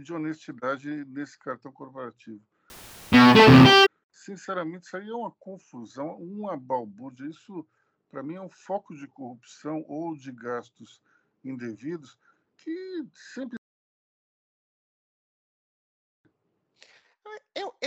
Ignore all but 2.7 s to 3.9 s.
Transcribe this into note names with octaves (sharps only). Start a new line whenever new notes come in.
B2
A3 A4
E2 C3
G4